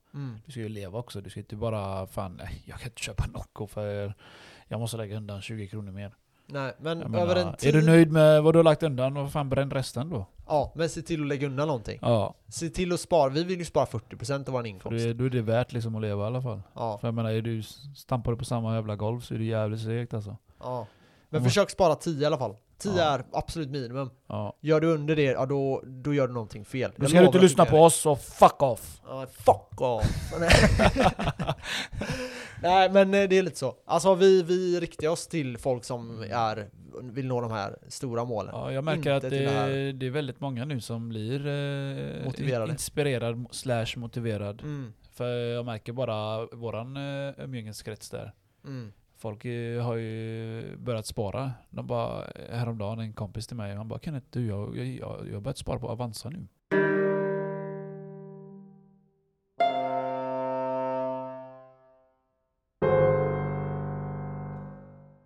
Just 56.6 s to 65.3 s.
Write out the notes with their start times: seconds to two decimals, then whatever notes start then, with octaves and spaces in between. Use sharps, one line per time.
56.71 D#3 G3
59.60 C3 F5
62.82 G1 F#4 G#4 A4 C5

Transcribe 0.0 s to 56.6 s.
Mm. Du ska ju leva också. Du ska inte bara fan, nej, jag kan inte köpa Nocco för jag måste lägga undan 20 kronor mer. Nej, men Jag menar, över en tid... Är du nöjd med vad du har lagt undan? Och fan bränn resten då. Ja, men se till att lägga undan någonting. Ja, Se till att spara. Vi vill ju spara 40% av vår för inkomst. är, då är det värt liksom att leva i alla fall. Ja, För jag menar, är du stampar du på samma jävla golv så är det jävligt segt alltså. ja. Men försök spara 10 i alla fall. 10 Ja. är absolut minimum. Ja. Gör du under det, ja då, då gör du någonting fel. Då ska du inte lyssna på oss så fuck off! Ja, fuck off! Nej men eh, det är lite så. Alltså vi, vi riktar oss till folk som är, vill nå de här stora målen. Ja, jag märker Inte att det det, det är väldigt många nu som blir eh, Motiverade. inspirerad slash motiverad. Mm, För jag märker bara våran eh, umgängeskrets där. mm, Folk eh, har ju börjat spara. De bara, häromdagen en kompis till mig, han bara Kenneth du jag, jag jag har börjat spara på Avanza nu.